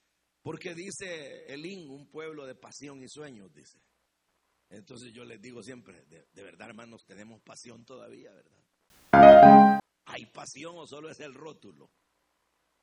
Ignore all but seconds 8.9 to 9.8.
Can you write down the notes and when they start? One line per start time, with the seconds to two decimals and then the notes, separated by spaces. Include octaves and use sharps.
9.13 C#2 F5
9.23 D#5
9.32 F5
9.42 C#3 G#3 G5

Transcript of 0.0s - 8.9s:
Porque dice Elín, un pueblo de pasión y sueños, dice. Entonces yo les digo siempre, de, verdad hermanos, tenemos pasión todavía, ¿verdad?